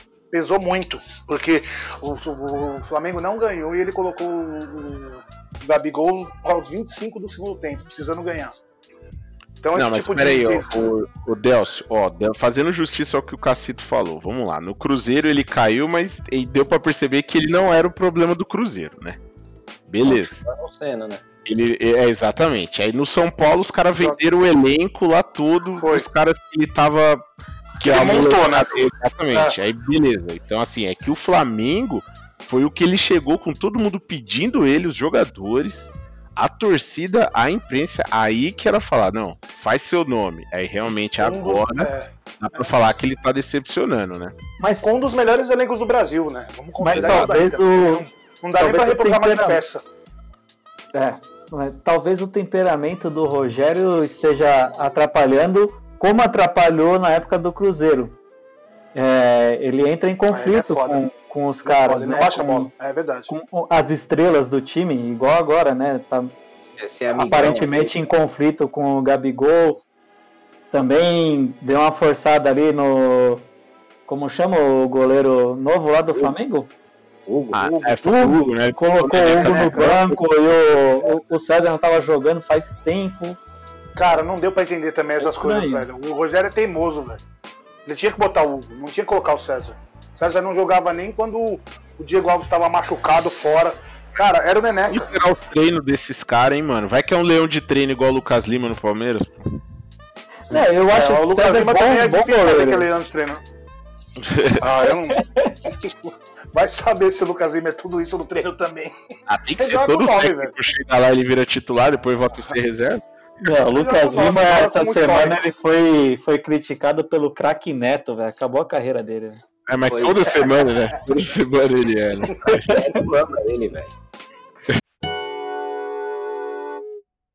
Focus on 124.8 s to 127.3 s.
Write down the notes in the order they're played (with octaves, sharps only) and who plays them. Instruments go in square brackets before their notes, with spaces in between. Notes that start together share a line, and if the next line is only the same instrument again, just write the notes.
[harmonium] D4 F#4 B4 [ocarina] G#4 [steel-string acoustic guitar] F#5